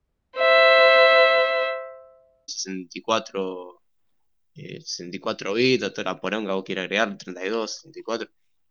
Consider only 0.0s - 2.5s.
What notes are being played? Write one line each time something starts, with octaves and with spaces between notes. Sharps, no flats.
C5 E5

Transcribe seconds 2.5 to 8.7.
64, eh, 64 bits, toda la poronga vos quieras agregar, 32, 64.